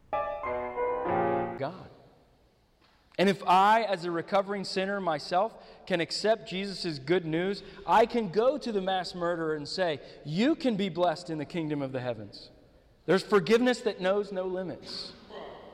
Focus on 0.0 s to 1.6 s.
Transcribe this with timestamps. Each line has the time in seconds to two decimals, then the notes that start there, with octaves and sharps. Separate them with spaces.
0.13 D5 E5 G#5
0.43 B2 C6 C7
0.74 C2 F2 B4
1.05 A#2 C#3 F3 G4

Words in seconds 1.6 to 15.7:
God. And if I, as a recovering sinner myself, can accept Jesus' good news, I can go to the mass murderer and say, You can be blessed in the kingdom of the heavens. There's forgiveness that knows no limits